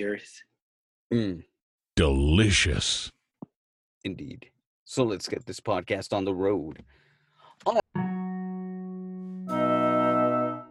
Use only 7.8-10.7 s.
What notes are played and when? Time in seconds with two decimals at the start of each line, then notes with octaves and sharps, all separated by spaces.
7.95 F#3 F#4
9.49 B2 D#4 E5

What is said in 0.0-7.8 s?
earth. Mm, Delicious. indeed. So let's get this podcast on the road. All